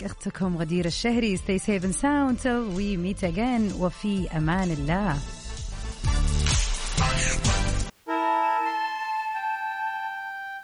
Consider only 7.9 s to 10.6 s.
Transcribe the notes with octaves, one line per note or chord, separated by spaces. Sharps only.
E4 A#4 A5
C6
G5